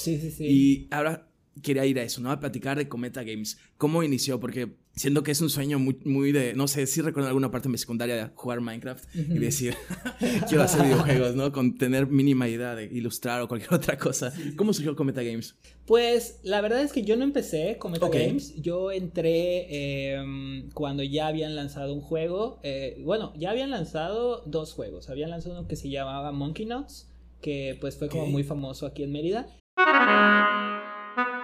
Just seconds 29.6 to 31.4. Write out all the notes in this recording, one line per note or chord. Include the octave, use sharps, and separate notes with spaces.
F#4
D#4
C#4
B3
G#3
B3